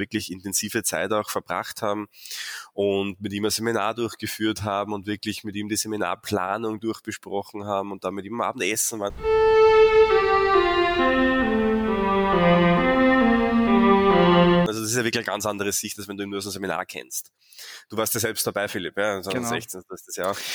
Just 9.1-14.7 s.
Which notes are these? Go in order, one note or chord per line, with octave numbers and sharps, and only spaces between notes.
A4
G4
F4
C4
A3
G3
F3
C4
A#3
G3
F3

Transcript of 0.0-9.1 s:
wirklich intensive Zeit auch verbracht haben und mit ihm ein Seminar durchgeführt haben und wirklich mit ihm die Seminarplanung durchbesprochen haben und dann mit ihm am Abendessen waren.